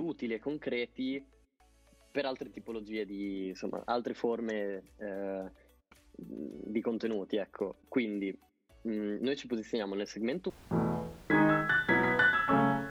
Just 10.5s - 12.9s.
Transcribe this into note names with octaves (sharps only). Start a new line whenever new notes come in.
E2 B2 A3 E4
D#3 G#3 D#4 G#6 B6
E6 G#6
F#6 A6
B2 F#3 B3 E4 G#6 B6
G#6 B6
F#6 A6
E6 G#6
C#3 F#3 A3 C#4 E6 G#6